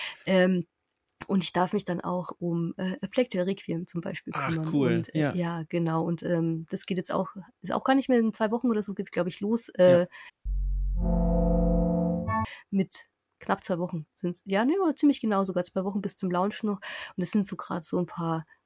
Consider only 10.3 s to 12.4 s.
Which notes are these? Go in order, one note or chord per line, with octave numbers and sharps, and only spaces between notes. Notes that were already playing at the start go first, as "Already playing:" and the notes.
F#1
D2 G2 F3
G2 A3 A5 C#6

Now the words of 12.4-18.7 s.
mit knapp zwei Wochen. Sind's, ja, oder ziemlich genau, sogar zwei Wochen bis zum Launch noch. Und das sind so gerade so ein paar